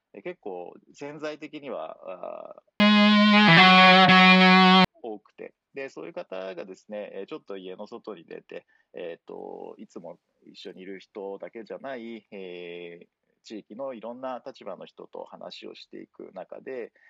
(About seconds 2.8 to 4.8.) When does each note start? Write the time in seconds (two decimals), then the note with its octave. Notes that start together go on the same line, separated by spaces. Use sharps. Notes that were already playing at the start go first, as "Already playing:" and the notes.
Already playing: G#3
3.48 E3
3.57 F#3
4.08 F#3